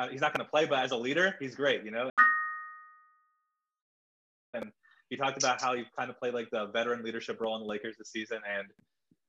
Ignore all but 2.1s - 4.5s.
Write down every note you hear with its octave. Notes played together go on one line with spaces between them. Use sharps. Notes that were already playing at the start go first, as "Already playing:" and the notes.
D#6 F#6 A6 A#6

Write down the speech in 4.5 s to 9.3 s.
And he talked about how he kind of played like the veteran leadership role in the Lakers this season. And